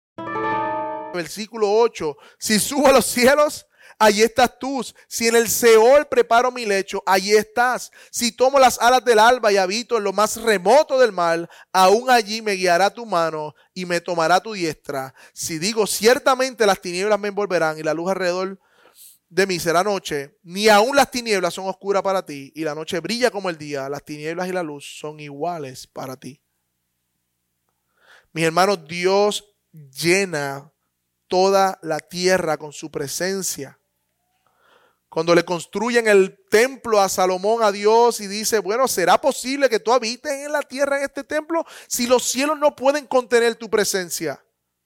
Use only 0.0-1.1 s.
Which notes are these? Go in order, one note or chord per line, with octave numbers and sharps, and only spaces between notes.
E4
D5
A4
D5
D#4